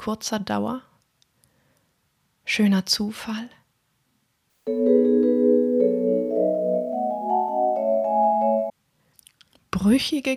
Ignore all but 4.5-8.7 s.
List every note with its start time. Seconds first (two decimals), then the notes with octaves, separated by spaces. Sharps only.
4.67 B3 A4 C#5
4.86 G#4 B4
4.95 D#4
5.05 G#4
5.23 B3 G#4 B4
5.52 B3
5.79 F#3 A4 C#5
6.08 D#4
6.31 E5
6.35 F#3 B4 D#5
6.55 B4 D#5
6.64 B3
6.73 C#5 E5
6.92 A3 D#5 F#5
7.11 E5 G#5
7.20 F#4
7.30 F#5 A5
7.48 C#4 D#5 F#5
7.76 A3 C#5 E5
8.04 A3 E5 G#5
8.23 E5 G#5
8.32 A3
8.41 C#5 E5